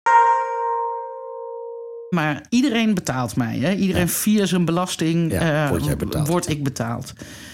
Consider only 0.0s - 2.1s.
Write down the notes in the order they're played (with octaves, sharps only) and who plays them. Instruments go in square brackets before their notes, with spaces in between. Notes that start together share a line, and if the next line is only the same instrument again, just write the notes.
[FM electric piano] A#4 C5